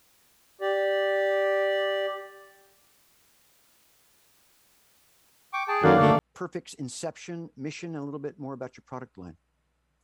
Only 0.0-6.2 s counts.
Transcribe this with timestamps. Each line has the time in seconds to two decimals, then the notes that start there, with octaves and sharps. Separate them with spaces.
0.61 G4 D5
5.53 G5 C#6 D6
5.68 G#4 G5 A5
5.84 F#2 D#3 A#3 A4 D5 F5 F#5
6.01 D3 A3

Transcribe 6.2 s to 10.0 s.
Perfect's inception, mission, and a little bit more about your product line?